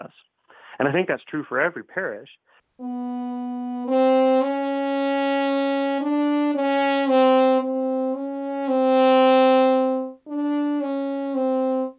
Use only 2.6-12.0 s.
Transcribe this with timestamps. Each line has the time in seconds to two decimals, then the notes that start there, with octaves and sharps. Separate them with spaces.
2.81 B3
3.88 C4
4.42 C#4
6.01 D4
6.54 C#4
7.08 C4
7.61 C4
8.14 C#4
8.68 C4
10.28 D4
10.81 C#4
11.35 C4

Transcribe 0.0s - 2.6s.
us. And I think that's true for every parish.